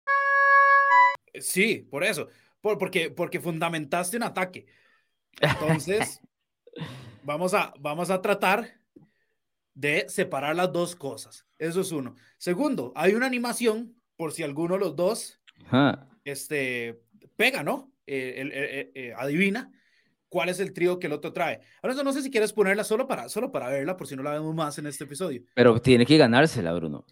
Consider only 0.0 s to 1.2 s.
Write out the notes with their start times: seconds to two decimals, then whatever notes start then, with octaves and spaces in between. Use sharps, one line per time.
0.08 C#5
0.90 B5